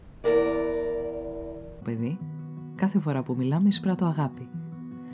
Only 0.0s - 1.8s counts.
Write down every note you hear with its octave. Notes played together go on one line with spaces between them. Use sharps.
E2 B2 A#4 D5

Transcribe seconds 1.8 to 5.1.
παιδί, κάθε φορά που μιλάμε εισπράττω αγάπη.